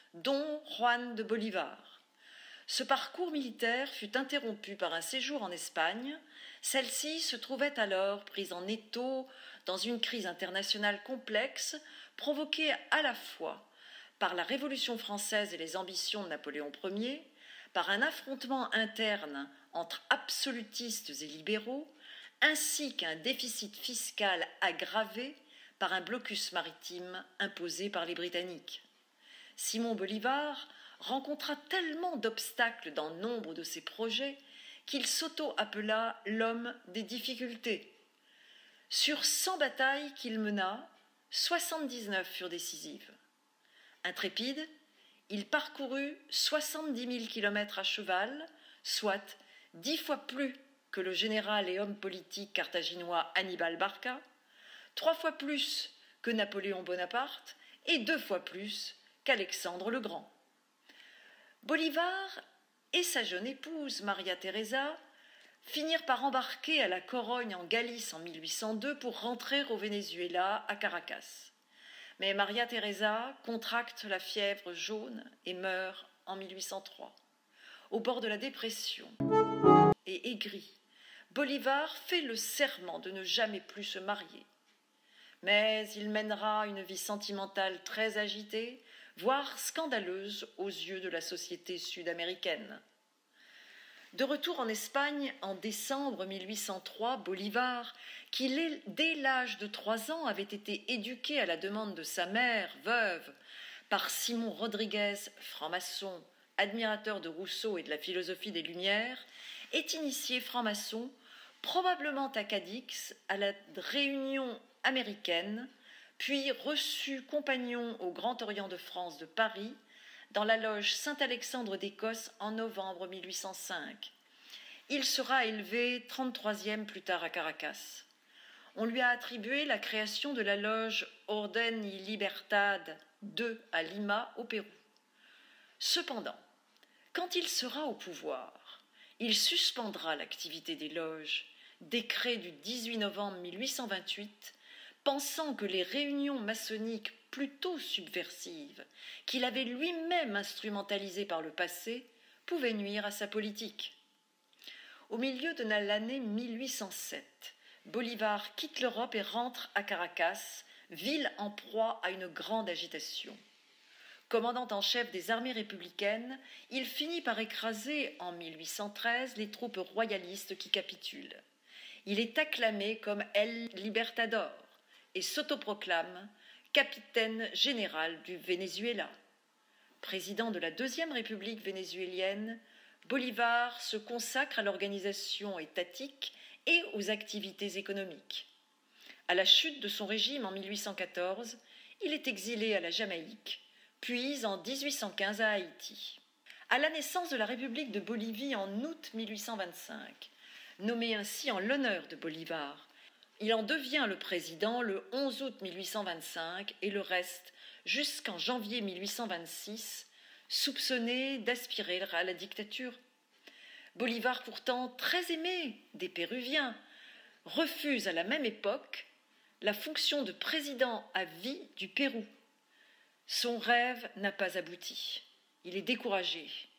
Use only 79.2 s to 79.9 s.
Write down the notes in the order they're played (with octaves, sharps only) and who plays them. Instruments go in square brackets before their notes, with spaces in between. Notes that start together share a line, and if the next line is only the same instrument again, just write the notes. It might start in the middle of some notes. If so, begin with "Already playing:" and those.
Already playing: [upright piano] C#3 G#3 C#4 E4
[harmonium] A4
[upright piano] D#3 F#3 C#4 F#4 [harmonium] G#4